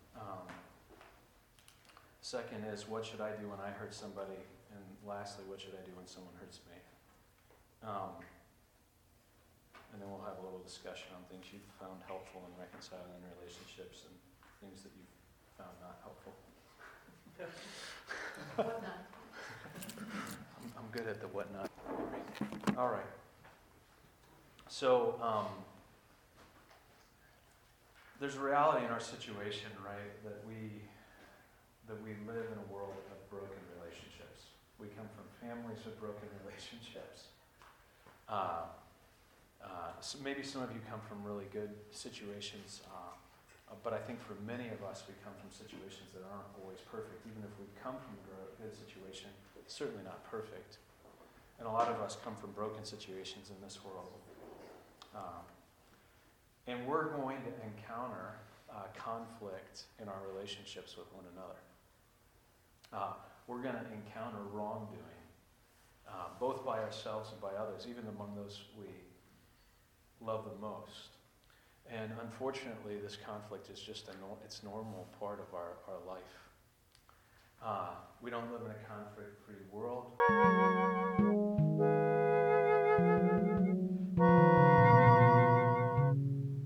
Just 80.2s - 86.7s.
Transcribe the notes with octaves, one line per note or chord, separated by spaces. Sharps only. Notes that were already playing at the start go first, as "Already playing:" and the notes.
Already playing: A#4 C#5 F#5 C#6
G#3
F#3
G#3
D#3
G#4 B4 F5
F3
F#3
G#3
F#3
F3 B4 F5 A#5 C#6
F3
D#3
C#3
A#2
B2
A#2
B2
C#3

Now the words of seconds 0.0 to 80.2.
Um, second is what should I do when I hurt somebody, and lastly, what should I do when someone hurts me? Um, and then we'll have a little discussion on things you've found helpful in reconciling relationships and things that you've found not helpful. I'm, I'm good at the whatnot. All right. So, um, there's a reality in our situation, right, that we that we live in a world of broken relationships. We come from families with broken relationships. Uh, uh, so maybe some of you come from really good situations, uh, but I think for many of us, we come from situations that aren't always perfect. Even if we come from a good situation, certainly not perfect. And a lot of us come from broken situations in this world. Um, and we're going to encounter uh, conflict in our relationships with one another. Uh, we're going to encounter wrongdoing, uh, both by ourselves and by others, even among those we love the most. And unfortunately, this conflict is just a nor- it's normal part of our, our life. Uh, we don't live in a conflict-free world.